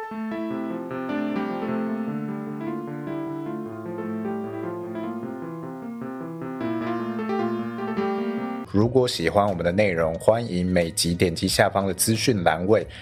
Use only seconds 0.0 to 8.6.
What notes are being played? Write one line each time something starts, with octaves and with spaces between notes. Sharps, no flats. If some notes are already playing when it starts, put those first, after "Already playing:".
Already playing: A4 A5
A3
A3 E4 E5
C3
F3
C3
A3 D4 D5
C3
G3 G4
F3
A3 A4
C3
A#3
D3
G3
D3
E4
A#3 F4
D3
G3 E4
D3
A3 F4
A2
F4
F3
A3 A4
A2
G3 A3 G4
A2
E4
F3 F4
A2
E4
A#3 F4
C3
E3
C3
A#3
C3
E3
C3
A#2 E4
A#2 E4
F4
A3
A3 A4
G4
A#2 F4
A#2
A3 G4
A4
G3 A3 G4
A#3
C3